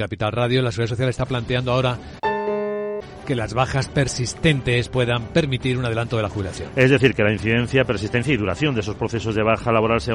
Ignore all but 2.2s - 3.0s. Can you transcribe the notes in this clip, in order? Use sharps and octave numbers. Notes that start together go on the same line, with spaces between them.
G#3 A5 A6
G#3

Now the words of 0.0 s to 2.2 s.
Capital Radio, la Seguridad Social está planteando ahora